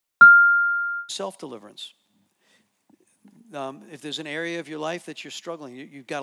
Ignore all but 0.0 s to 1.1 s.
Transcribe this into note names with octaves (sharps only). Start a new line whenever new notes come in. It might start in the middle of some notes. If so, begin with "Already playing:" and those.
F6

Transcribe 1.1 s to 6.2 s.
self deliverance. Um, if there's an area of your life that you're struggling, you, have got